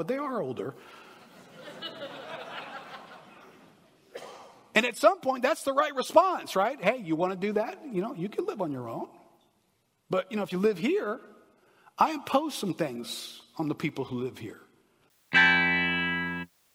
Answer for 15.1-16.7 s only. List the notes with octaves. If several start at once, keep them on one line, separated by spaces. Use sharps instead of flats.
F2 E4 G5 A5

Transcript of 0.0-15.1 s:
but they are older. and at some point, that's the right response, right? Hey, you want to do that? You know, you can live on your own. But, you know, if you live here, I impose some things on the people who live here.